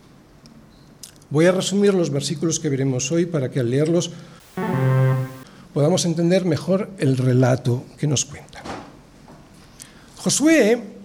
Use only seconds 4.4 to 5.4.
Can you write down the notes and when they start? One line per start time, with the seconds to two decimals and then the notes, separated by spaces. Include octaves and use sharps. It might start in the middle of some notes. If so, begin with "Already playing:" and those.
4.57 F#3
4.62 A3
4.68 F#3
4.73 C3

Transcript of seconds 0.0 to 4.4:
Voy a resumir los versículos que veremos hoy para que al leerlos